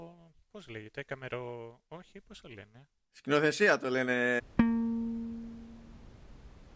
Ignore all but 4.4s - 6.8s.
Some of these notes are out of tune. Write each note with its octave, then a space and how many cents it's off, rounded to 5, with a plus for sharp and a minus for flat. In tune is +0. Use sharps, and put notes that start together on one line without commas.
A#3 -25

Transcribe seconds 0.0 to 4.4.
πώς λέγεται, καμερο... Όχι, πώς το λένε; σκηνοθεσία το λένε.